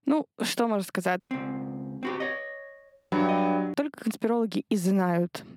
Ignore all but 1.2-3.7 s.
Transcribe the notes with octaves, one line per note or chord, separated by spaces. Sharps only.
C#2 C4
C4 F#4 G4
C#5 D#5
G2 F#3
D#5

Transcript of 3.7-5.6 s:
Только конспирологи и знают.